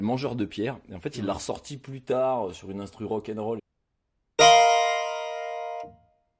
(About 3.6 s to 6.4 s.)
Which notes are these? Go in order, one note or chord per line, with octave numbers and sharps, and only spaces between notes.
A#4 D#5 F5 B5 C6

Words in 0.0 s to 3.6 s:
Mangeur de pierre. Et en fait, il l'a ressorti plus tard euh, sur une instru rock and roll